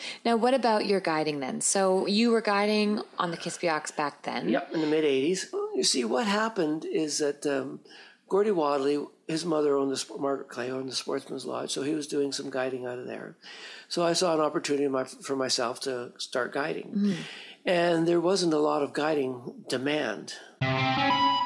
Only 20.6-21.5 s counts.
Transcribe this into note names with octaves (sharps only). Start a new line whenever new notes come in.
C3
C4
C#4
B5